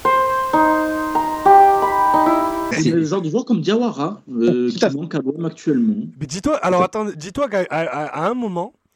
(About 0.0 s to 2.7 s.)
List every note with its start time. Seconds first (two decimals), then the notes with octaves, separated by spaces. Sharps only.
0.05 C5
0.53 D#4
1.15 A#5
1.45 G4
1.82 B5
2.14 D#4
2.26 E4